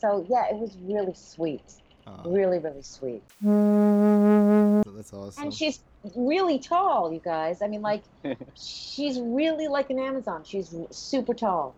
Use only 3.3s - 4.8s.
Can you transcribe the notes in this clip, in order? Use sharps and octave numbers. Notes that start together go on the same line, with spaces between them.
G#3